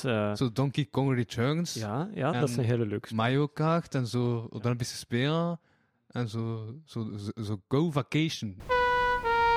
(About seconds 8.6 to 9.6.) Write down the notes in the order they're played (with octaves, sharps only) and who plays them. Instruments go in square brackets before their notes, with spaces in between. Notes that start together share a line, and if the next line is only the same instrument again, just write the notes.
[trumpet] B4
A#4